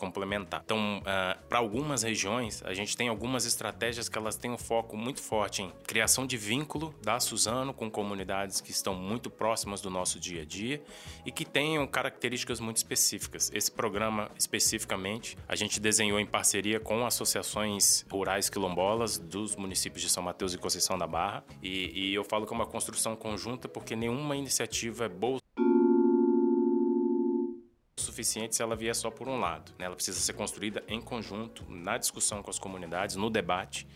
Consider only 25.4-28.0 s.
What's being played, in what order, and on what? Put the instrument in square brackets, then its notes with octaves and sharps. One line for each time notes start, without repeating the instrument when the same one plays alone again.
[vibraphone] A#3 B3 C#4 F4 F#4 A5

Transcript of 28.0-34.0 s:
suficiente se ela vier só por um lado. Né? Ela precisa ser construída em conjunto, na discussão com as comunidades, no debate.